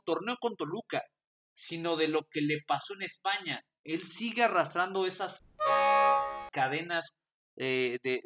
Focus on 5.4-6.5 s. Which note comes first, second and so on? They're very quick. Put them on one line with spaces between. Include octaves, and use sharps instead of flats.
D#5 C#5 G#5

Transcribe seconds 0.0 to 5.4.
torneo con Toluca, sino de lo que le pasó en España. Él sigue arrastrando esas